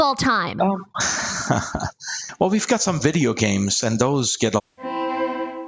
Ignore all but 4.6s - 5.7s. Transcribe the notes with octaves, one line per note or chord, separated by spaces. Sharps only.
C4 E4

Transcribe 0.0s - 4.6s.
all time? Um, well, we've got some video games, and those get a